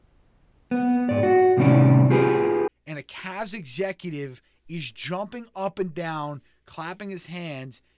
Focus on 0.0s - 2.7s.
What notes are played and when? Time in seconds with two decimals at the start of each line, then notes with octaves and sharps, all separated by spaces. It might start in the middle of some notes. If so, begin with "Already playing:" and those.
0.71 B3
1.09 G#2 D5
1.23 F#4
1.57 C2 A2 C3 D#3 C#4 D5
2.10 F4 G4 G#4 B4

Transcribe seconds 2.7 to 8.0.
and a Cavs executive is jumping up and down, clapping his hands.